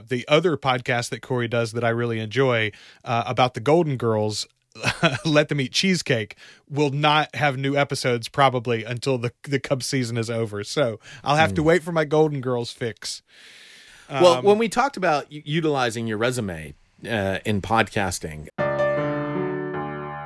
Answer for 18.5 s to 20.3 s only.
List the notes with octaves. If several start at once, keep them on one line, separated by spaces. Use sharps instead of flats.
C#2 D5
D5
D3
F#3
D2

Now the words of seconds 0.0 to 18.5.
the other podcast that Corey does that I really enjoy uh, about the Golden Girls, Let Them Eat Cheesecake, will not have new episodes probably until the the Cubs season is over. So I'll have mm. to hmm. wait for my Golden Girls fix. Um, well, when we talked about utilizing your resume uh, in podcasting.